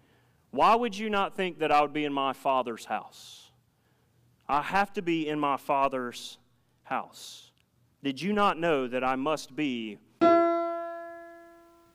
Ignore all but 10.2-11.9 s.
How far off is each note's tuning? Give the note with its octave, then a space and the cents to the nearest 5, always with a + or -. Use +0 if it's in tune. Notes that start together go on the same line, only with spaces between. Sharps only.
E4 +45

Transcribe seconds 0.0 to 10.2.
Why would you not think that I would be in my Father's house? I have to be in my Father's house. Did you not know that I must be